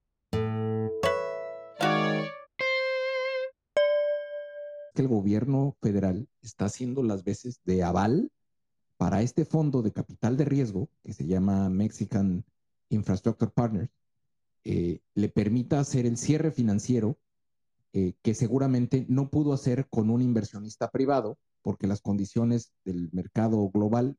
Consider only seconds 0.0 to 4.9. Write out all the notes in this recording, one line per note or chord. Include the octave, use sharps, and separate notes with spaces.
A2
B4 C#5 E5
D#3 G#3 F#4 C#5 D5 F5
C5
D5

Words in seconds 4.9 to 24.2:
que el gobierno federal está haciendo las veces de aval para este fondo de capital de riesgo, que se llama Mexican Infrastructure Partners, eh, le permita hacer el cierre financiero eh, que seguramente no pudo hacer con un inversionista privado, porque las condiciones del mercado global